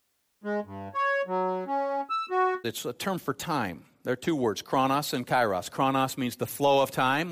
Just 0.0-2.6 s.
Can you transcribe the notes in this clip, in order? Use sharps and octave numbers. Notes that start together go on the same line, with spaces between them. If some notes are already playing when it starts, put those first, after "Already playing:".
G#3
G2
C#5
F#3
C#4
E6
F#4